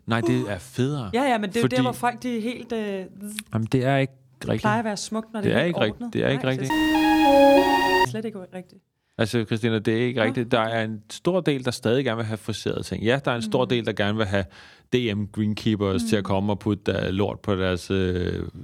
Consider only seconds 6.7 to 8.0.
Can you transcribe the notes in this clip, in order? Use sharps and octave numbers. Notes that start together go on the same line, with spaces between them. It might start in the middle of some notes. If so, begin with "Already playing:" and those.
Already playing: D#4 A#5
G#5
C#4
F#4 A#5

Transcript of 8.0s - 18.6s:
er slet ikke rigtigt. Altså, Christina, det er ikke rigtigt. Der er en stor del, der stadig gerne vil have friserede ting. Ja, der er en stor Mm. del, der gerne vil have DM Greenkeepers mm. til at komme og putte der lort på deres, øh,